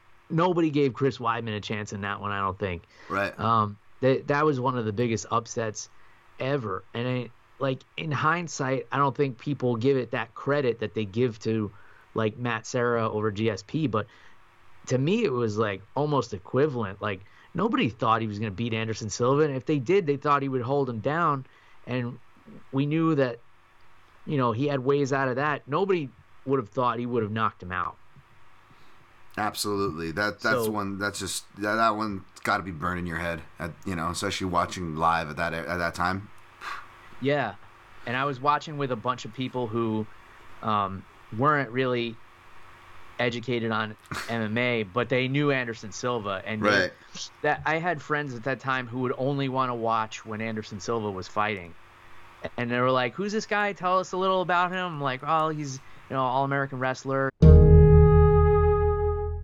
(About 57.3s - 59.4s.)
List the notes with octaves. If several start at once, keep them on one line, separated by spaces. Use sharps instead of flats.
E1 D#2 D#3 G#4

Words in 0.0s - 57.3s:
nobody gave Chris Weidman a chance in that one. I don't think. right. Um, that that was one of the biggest upsets ever, and I, like in hindsight, I don't think people give it that credit that they give to like Matt Serra over GSP, but to me it was like almost equivalent. Like nobody thought he was going to beat Anderson Silva, and if they did, they thought he would hold him down. And we knew that you know he had ways out of that. Nobody would have thought he would have knocked him out. Absolutely. That that's So- one. That's just that, that one got to be burned in your head. At, you know, especially watching live at that at that time. Yeah, and I was watching with a bunch of people who um, weren't really educated on MMA, but they knew Anderson Silva, and they- that I had friends at that time who would only want to watch when Anderson Silva was fighting, and they were like, "Who's this guy? Tell us a little about him." I'm like, "Oh, he's you know all American wrestler.